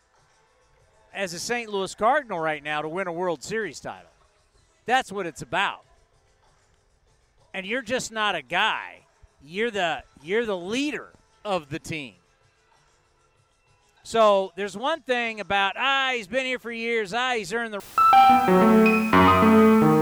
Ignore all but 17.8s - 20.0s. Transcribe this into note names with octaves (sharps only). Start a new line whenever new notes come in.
E6
G5
B3
F#3
A3
D#7
F#2
D#6
A3
D#3